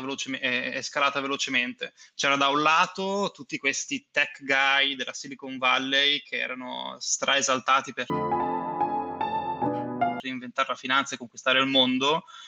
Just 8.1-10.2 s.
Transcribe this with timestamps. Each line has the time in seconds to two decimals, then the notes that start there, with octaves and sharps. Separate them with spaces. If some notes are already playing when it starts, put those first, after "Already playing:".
Already playing: F2 D3 A3 B5
8.32 G#5
8.40 A5
8.81 G#5
9.21 A5
9.62 B2 B3 D4 G#5
10.01 F5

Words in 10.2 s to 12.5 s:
reinventare la finanza e conquistare il mondo